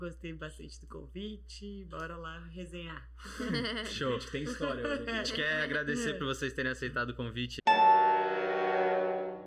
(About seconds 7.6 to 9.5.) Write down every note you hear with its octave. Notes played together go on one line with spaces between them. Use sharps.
G2 D#3 F#3 A5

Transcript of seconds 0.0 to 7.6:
Gostei bastante do convite. Bora lá resenhar. Show. A gente tem história hoje A gente quer agradecer por vocês terem aceitado o convite